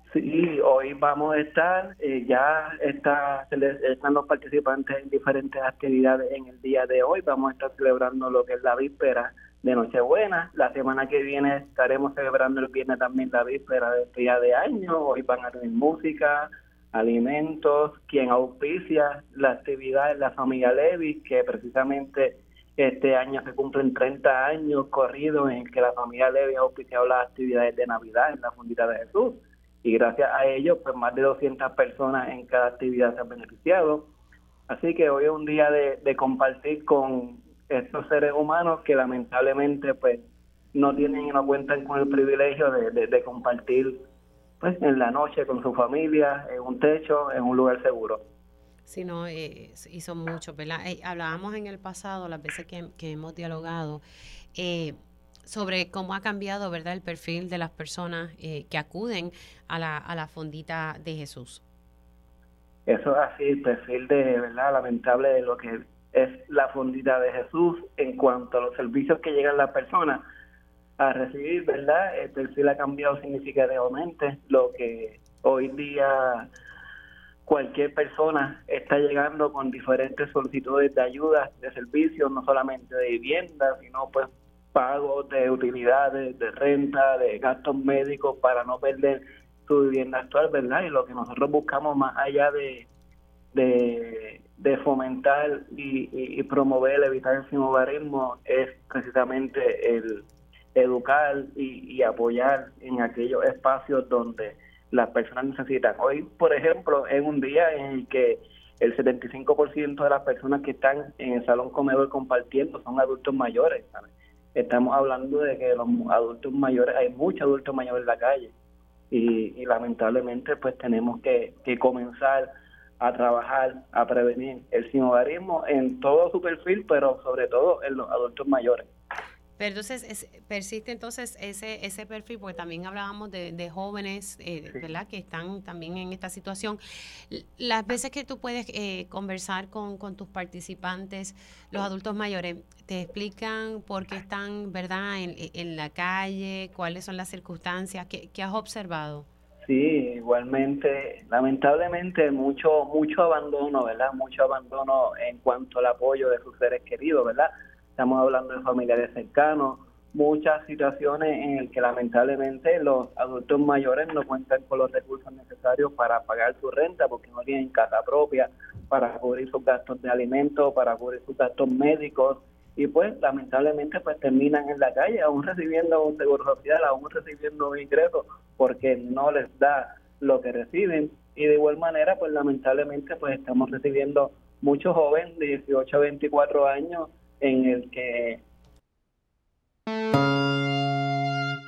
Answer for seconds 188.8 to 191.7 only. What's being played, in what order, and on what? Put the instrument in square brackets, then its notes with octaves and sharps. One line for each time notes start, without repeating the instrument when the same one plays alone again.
[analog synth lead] A3
[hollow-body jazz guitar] C#3 [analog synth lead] F5
[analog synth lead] F5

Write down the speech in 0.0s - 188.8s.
Sí, hoy vamos a estar, eh, ya está, están los participantes en diferentes actividades en el día de hoy. Vamos a estar celebrando lo que es la víspera de Nochebuena. La semana que viene estaremos celebrando el viernes también la víspera de día de año. Hoy van a tener música, alimentos, quien auspicia la actividad es la familia Levi, que precisamente este año se cumplen 30 años corridos en que la familia Levi ha auspiciado las actividades de Navidad en la Fundita de Jesús y gracias a ello pues más de 200 personas en cada actividad se han beneficiado. Así que hoy es un día de, compartir con estos seres humanos que lamentablemente pues no tienen y no cuentan con el privilegio de, compartir pues en la noche con su familia, en un techo, en un lugar seguro. Sí, no, eh, y son muchos. Eh, hablábamos en el pasado, las veces que, que hemos dialogado, eh, sobre cómo ha cambiado, ¿verdad?, el perfil de las personas eh, que acuden a la, a la fondita de Jesús. Eso es así, el perfil de, ¿verdad?, lamentable de lo que es la fondita de Jesús en cuanto a los servicios que llegan las personas a recibir, ¿verdad? El perfil ha cambiado significativamente, lo que hoy día cualquier persona está llegando con diferentes solicitudes de ayuda, de servicios, no solamente de vivienda, sino pues pagos de utilidades, de renta, de gastos médicos para no perder su vivienda actual, ¿verdad? Y lo que nosotros buscamos más allá de, fomentar y, promover, evitar el sinobarismo es precisamente el educar y, y apoyar en aquellos espacios donde las personas necesitan. Hoy, por ejemplo, es un día en el que el 75% de las personas que están en el salón comedor compartiendo son adultos mayores, ¿sabes? Estamos hablando de que los adultos mayores, hay muchos adultos mayores en la calle y, lamentablemente pues tenemos que, que, comenzar a trabajar, a prevenir el sinhogarismo en todo su perfil, pero sobre todo en los adultos mayores. Pero entonces persiste entonces ese ese perfil, porque también hablábamos de, jóvenes, eh, ¿verdad? Que están también en esta situación. Las veces que tú puedes eh, conversar con, con, tus participantes, los adultos mayores, te explican por qué están, ¿verdad? En, en la calle, cuáles son las circunstancias, ¿qué, qué has observado? Sí, igualmente, lamentablemente mucho mucho abandono, ¿verdad? Mucho abandono en cuanto al apoyo de sus seres queridos, ¿verdad? Estamos hablando de familiares cercanos, muchas situaciones en las que lamentablemente los adultos mayores no cuentan con los recursos necesarios para pagar su renta porque no tienen casa propia, para cubrir sus gastos de alimentos, para cubrir sus gastos médicos y pues lamentablemente pues terminan en la calle aún recibiendo un seguro social, aún recibiendo un ingreso porque no les da lo que reciben. Y de igual manera pues lamentablemente pues estamos recibiendo muchos jóvenes de 18 a 24 años en el que